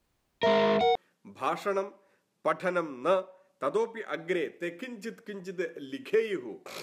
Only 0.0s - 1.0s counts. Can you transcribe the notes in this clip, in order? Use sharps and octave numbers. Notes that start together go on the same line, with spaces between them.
G#3 A#4 E5
A#4 F#5